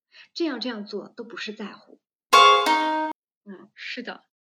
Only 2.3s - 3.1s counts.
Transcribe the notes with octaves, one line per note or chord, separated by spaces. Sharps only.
G#4 C5 F5 C#6
D#4